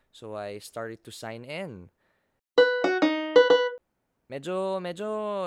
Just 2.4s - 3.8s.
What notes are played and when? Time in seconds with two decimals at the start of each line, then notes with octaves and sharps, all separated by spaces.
2.58 B4
2.84 F#4
3.02 D#4
3.36 B4
3.50 B4